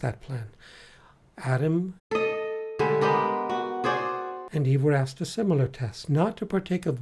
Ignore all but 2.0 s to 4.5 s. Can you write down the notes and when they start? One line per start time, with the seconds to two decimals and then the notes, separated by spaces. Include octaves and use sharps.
2.11 A4 D#5
2.79 D3 G3 G#3
3.01 G#3 B3 G4 A#4
3.50 F#4
3.84 F#4 G#4 C5 D5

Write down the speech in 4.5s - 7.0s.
and Eve were asked a similar test, not to partake of